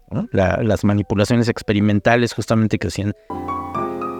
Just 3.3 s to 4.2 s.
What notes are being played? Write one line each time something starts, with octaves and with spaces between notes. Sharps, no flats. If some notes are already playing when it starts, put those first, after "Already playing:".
Already playing: F2 D3 G3 B5
C#6
C3 F3 G#3 D6
D#6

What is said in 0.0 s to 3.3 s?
las manipulaciones experimentales justamente que hacían